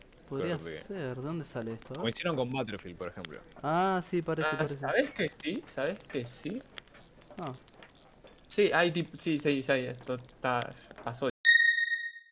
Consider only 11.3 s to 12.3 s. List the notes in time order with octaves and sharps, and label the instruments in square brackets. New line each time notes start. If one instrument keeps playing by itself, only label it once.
[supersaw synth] A#6